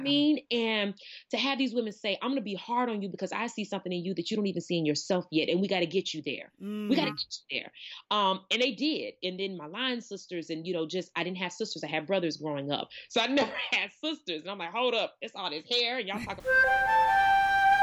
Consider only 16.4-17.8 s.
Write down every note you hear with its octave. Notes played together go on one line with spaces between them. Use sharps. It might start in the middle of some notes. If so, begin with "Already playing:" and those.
C5
G5
A5
G5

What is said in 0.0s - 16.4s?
mean? And to have these women say, I'm going to be hard on you because I see something in you that you don't even see in yourself yet. And we got to get you there. We got to get you there. Um, and they did. And then my line sisters, and, you know, just, I didn't have sisters. I had brothers growing up. So I never had sisters. And I'm like, hold up. It's all this hair. And y'all talking